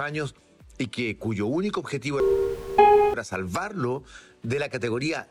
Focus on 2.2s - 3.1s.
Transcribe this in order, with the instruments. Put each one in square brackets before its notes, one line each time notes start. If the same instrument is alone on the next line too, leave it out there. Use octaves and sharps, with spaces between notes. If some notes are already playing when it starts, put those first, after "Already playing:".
Already playing: [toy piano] G4 [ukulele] A#4
[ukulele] G#4 G#5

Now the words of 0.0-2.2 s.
años y que cuyo único objetivo